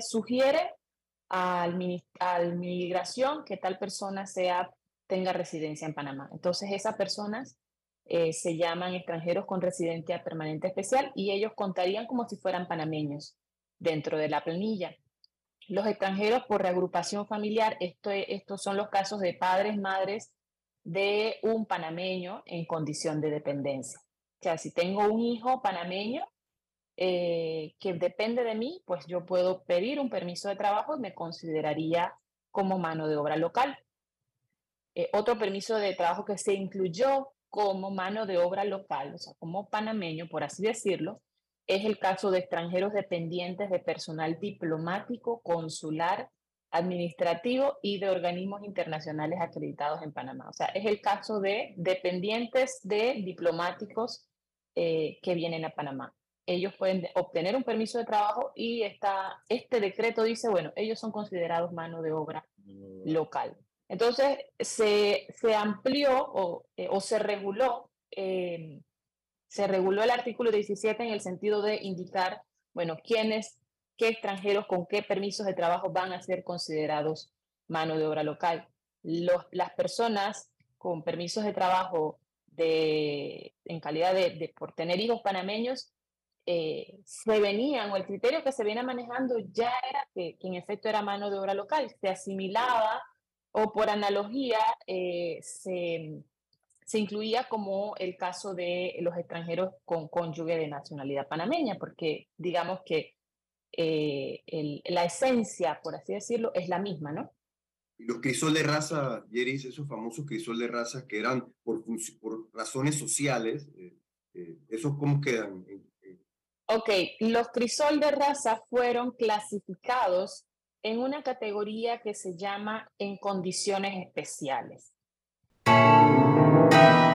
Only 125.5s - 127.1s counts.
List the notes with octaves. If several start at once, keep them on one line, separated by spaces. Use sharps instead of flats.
A#2 C#4 E4 A4 C#5
D3
D3
C3
C#3
D#3
E3
E3 D#4 G4 B4 E5
B2